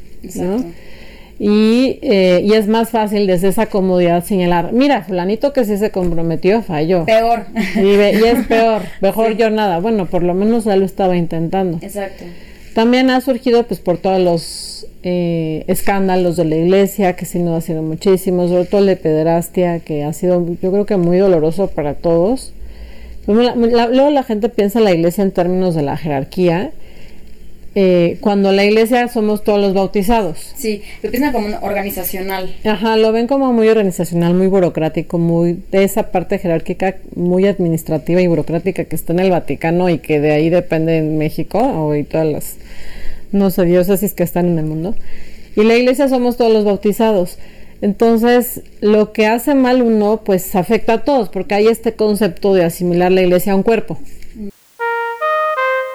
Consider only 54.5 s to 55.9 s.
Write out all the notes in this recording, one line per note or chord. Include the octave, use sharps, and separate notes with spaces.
A#4
D#5
C5